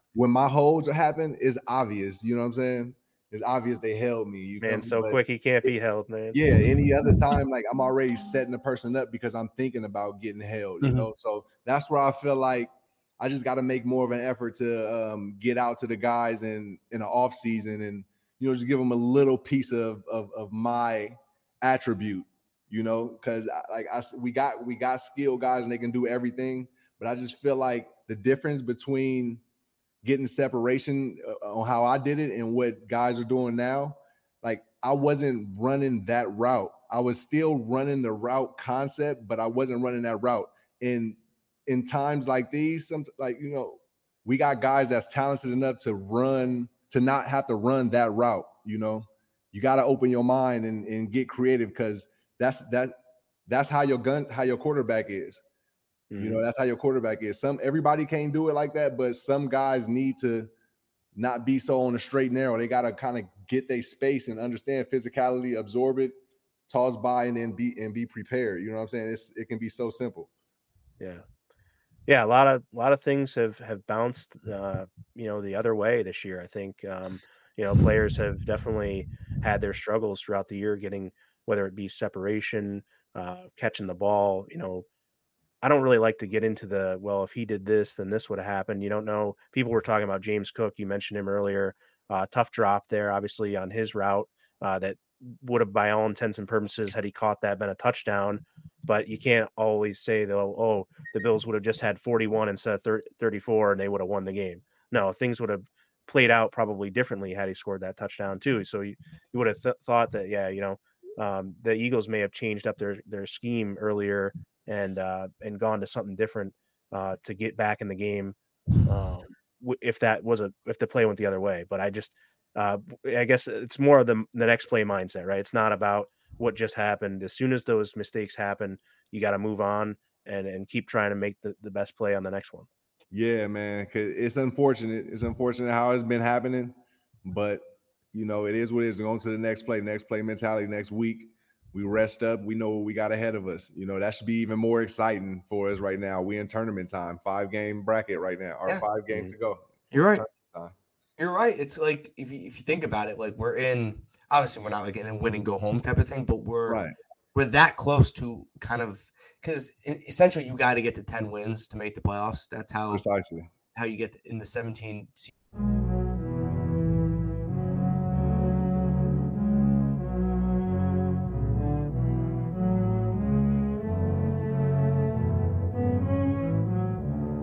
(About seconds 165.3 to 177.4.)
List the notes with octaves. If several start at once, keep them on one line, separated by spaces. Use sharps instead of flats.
B1 B2 G#3
F#3
F#1 E2 B2 E3
B1 A2
G#1 F#2 C#3 F#3
F#3
D2 C#3
D2 C#3
C#2 C#3 G#3
B1 B2 F#3
F#1 F#2 C#3
B1 A2 C#3
D3
B1 B2 E3
A1 A2 F#3
C#2 C#3 G#3
F#1 E2 C#3 A3
F#1 F#2 C#3
F#1 E2 B2
G#1 F#2 C#3 B3
C#4
G#2 E3
A1
F#3
D2 C#3